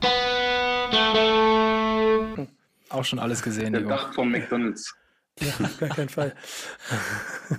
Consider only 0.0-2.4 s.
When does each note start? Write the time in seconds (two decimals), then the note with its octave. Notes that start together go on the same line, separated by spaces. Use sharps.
0.04 B3
0.93 A3
1.14 A3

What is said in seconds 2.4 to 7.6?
Schon, auch schon alles gesehen. Der Dach vom McDonalds. Ja, auf gar keinen Fall.